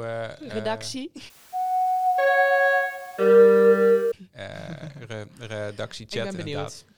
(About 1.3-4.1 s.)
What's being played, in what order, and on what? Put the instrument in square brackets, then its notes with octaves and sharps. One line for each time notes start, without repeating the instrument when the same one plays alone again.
[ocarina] F#5
[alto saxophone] C#5
[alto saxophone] G3 [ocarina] A#4